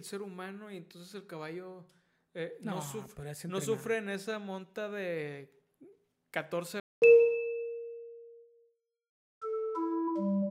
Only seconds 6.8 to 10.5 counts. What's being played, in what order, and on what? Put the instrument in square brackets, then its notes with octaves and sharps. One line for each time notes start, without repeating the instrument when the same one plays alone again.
[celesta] A#4 E7
[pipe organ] A4
E4
G3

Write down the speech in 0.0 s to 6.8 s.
ser humano, y entonces el caballo eh, no, No, sufre en esa monta de 14